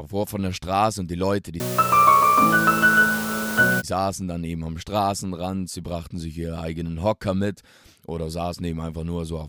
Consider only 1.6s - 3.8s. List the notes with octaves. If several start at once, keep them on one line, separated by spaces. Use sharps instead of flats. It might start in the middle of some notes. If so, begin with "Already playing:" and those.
Already playing: B2 F#3
E6
D6
C#6
D6
A2 E3 D6
F#6
E6
F#6
F#6
B2 F#3 F#6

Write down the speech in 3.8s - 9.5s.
saßen dann eben am Straßenrand, sie brachten sich ihre eigenen Hocker mit oder saßen eben einfach nur so auf